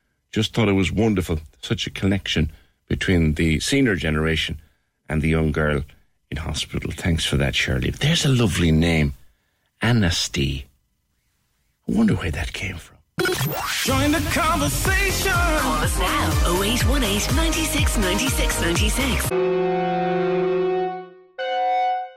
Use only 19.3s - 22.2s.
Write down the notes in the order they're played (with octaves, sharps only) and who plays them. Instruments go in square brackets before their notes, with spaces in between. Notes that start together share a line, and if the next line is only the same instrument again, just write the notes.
[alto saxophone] F3 [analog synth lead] F#4
[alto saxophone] C5 [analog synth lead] F#5